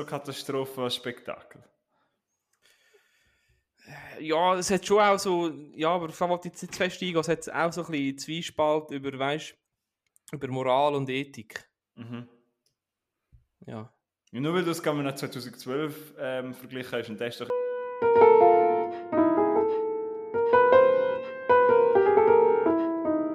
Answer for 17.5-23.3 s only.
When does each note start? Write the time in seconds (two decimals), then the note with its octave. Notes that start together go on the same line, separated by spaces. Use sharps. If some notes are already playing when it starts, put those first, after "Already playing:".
Already playing: B4
18.02 A#4
18.16 A#4
18.21 A4
18.41 F4
19.12 D#4
19.17 E4
19.37 G#4
19.56 A4
20.34 A#4
20.53 B4
20.72 C5
21.49 B4
21.69 A#4
21.95 G4
22.06 G#4
22.17 A4
22.27 A#4
22.66 E4
23.05 D#4